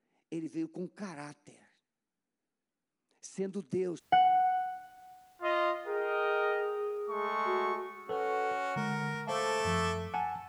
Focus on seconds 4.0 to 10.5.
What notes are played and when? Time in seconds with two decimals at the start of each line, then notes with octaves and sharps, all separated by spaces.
4.12 F#5
5.42 F4 D#5
5.86 G#4 A#4 D#5 G5
7.10 G#3 A3 C#6
7.46 F#4
8.09 C#4 F#4 A4 B4
8.76 D3 G#3 A#4
9.28 A3 A4 C5 E5 F5 D6
9.65 F#2 F3
10.14 F#5 G#5 A5